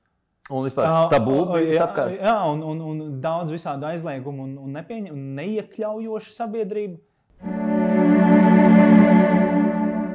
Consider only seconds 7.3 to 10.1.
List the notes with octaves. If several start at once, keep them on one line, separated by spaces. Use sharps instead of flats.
F#3 A3 D4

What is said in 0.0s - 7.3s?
Un vispār tabū bija apkārt. Jā, un, un, un daudz visādu aizliegumu un, un, nepieņem, un neiekļaujošu sabiedrību.